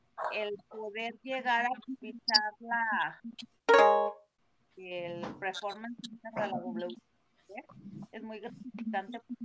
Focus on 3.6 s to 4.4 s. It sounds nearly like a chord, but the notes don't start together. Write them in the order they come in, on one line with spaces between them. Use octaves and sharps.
A#4 C#5 G#3